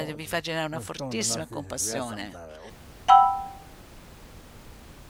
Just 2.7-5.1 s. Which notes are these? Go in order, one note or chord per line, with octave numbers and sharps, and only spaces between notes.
F#5 G5 B5 E6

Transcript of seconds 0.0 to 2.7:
vi fa generare una fortissima compassione